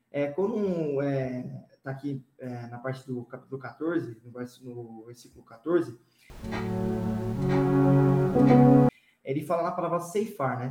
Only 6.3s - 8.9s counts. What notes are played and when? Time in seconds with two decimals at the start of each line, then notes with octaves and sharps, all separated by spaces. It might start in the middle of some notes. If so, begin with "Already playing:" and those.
6.40 A2 F#3 A3
7.38 C#3 F#3 C#4
8.35 C#3 G#3 B3 C#4
8.50 B3